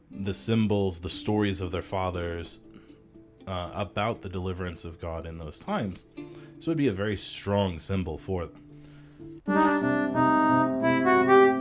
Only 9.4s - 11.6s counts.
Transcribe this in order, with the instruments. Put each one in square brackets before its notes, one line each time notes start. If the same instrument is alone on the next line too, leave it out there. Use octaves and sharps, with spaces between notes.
[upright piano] G3 [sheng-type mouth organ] D4
[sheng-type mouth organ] D#4
D4
[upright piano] C3 [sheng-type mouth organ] D4
[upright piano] C3 [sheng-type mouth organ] D#4
[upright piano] C3
[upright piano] C3 [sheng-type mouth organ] E4
[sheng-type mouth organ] F#4
[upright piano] C3
[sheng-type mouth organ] G4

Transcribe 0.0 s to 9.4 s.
the symbols, the stories of their fathers uh, about the deliverance of God in those times. So it would be a very strong symbol for them.